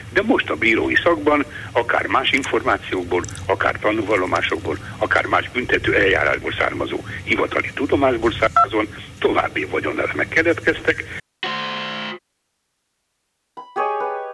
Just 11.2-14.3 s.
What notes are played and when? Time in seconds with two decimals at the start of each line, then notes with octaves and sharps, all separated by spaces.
11.44 F#4 C5
13.57 B5
13.76 G4 G#4 C#5 D#5
14.00 B4 A5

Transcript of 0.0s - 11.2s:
de most a bírói szakban, akár más információkból, akár tanúvallomásokból, akár más büntető eljárásból származó hivatali tudomásból származón további vagyonelemek keletkeztek,